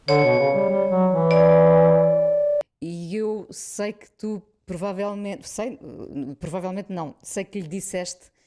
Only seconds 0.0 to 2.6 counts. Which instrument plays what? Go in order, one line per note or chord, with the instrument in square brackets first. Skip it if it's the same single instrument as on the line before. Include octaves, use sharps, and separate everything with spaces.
[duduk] D3 [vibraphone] C#5
[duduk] B2
C#3
G3
G3
F#3
E3
[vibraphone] D5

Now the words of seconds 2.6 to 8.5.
e eu sei que tu provavelmente, sei, provavelmente não, sei que lhe disseste